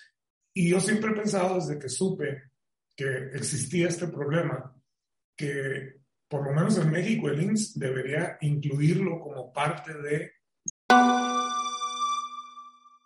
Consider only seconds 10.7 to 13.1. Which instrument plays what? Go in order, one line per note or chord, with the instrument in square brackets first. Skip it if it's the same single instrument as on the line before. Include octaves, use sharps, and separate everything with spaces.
[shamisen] B3 [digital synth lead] D6